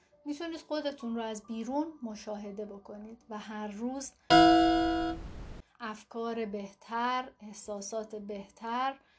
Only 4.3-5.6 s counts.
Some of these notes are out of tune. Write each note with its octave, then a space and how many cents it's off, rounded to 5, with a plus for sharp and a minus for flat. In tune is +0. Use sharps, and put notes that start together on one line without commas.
E4 +0 B4 +0 F5 +35